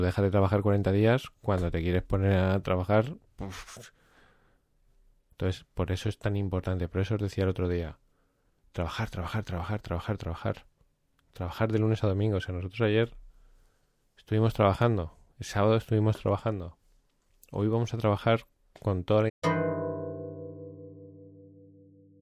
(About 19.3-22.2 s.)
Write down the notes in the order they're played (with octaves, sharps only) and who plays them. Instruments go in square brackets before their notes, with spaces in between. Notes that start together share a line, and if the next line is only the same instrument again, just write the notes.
[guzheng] G2 D#3 E3 B4 C5 D#5